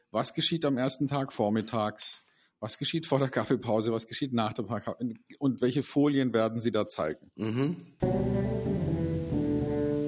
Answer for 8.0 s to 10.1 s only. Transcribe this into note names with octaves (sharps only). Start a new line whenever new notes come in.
C#2 B2 F#3
G3
G3
G3
A3
F1 D#2 C#3 G3
F3
E3
E1 D2 D3
D3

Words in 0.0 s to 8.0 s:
Was geschieht am ersten Tag vormittags? Was geschieht vor der Kaffeepause? Was geschieht nach der Kaffeepause? Und welche Folien werden Sie da zeigen? Mhm.